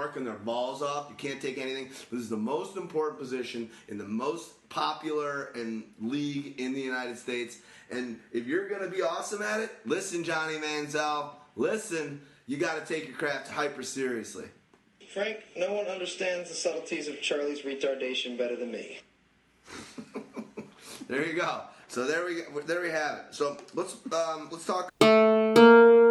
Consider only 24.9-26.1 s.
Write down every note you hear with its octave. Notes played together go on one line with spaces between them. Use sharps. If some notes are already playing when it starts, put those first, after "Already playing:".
A3
A#3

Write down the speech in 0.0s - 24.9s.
working their balls off. You can't take anything. This is the most important position in the most popular and league in the United States. And if you're gonna be awesome at it, listen, Johnny Manziel, listen. You got to take your craft hyper seriously. Frank, no one understands the subtleties of Charlie's retardation better than me. There you go. So there we go. there we have it. So let's um, let's talk